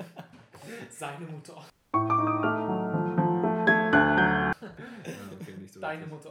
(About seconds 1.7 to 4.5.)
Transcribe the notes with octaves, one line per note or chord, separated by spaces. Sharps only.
A2 C#6
D6
D#4
D#6
A3 F6
F#3
F3
F3
A3
A3 G#6
D2 F#6
F#3 G6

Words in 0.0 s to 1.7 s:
Seine Mutter.